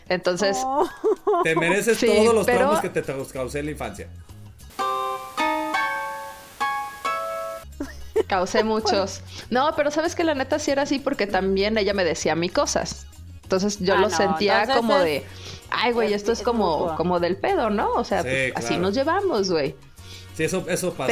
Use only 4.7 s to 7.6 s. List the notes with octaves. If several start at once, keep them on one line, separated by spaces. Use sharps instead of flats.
G4 C5
D#4 A5 D#6
C#5 G5 A5 C#6
G#5 C#6
C#5 E5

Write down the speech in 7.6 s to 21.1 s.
causé muchos. No, pero sabes que la neta sí era así porque también ella me decía a mí cosas. Entonces yo Ah, lo no, sentía como es- de, ay, güey, es- esto es es como, como del pedo, ¿no? O sea, Sí, pues, así nos llevamos, güey. Sí, eso, eso pasa.